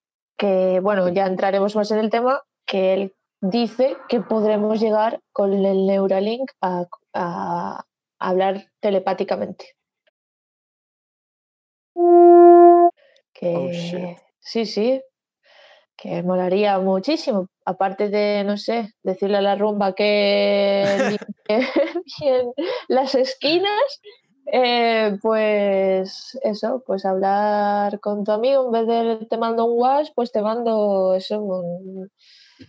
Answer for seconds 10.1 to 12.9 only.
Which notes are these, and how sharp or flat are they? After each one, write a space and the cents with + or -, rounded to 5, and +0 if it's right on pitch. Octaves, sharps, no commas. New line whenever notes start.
F4 -10